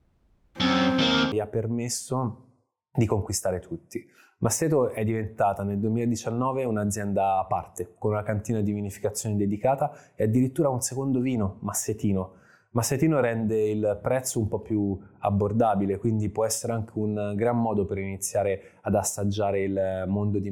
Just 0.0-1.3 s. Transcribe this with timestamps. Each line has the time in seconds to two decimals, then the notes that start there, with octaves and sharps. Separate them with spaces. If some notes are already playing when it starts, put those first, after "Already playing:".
0.60 F#2 C4
0.99 D#2 A#3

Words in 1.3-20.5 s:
gli ha permesso di conquistare tutti. Masseto è diventata nel 2019 un'azienda a parte, con una cantina di vinificazione dedicata e addirittura un secondo vino, Massetino, Massetino rende il prezzo un po' più abbordabile, quindi può essere anche un gran modo per iniziare ad assaggiare il mondo di